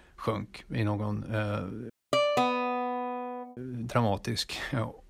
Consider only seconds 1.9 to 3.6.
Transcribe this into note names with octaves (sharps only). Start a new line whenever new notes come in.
D5
B3